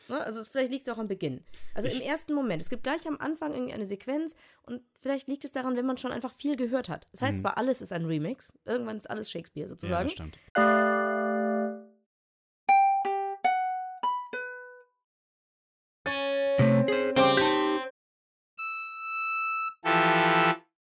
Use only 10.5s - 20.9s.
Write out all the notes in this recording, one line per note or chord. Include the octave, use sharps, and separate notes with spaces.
A3 G4 D5 F5 F#6
G5
G4
F#5
B5
B4
C#4 A6
C3 A3 C4
G#4 C5
C#3 G3 C4 G5 D6
D#4 G4 A5 G6
E6
E3 F3 G4 A4